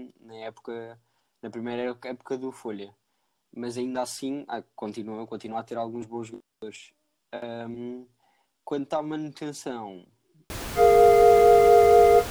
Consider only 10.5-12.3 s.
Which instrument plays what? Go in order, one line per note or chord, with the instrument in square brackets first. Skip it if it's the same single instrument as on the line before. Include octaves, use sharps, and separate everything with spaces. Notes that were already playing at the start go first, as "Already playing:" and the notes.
[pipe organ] G#4 A#4 F5